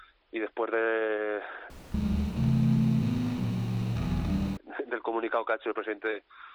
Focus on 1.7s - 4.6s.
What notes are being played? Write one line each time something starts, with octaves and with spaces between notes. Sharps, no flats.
D#1 D2 F#3 G#3
C3 E3 A3
A2 B3
A#2 F#3
F1 E2
D1 G3 D4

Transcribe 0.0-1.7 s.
y después de,